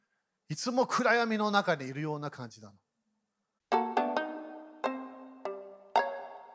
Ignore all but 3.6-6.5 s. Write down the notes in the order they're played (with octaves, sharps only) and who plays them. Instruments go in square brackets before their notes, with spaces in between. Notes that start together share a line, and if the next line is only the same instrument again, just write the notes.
[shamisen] A#3 F#4 A4
A3 B3 D4
D#4
C4 C5
G3
C#5 F5 A#5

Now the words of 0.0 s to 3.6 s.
いつも暗闇の中にいるような感じなの。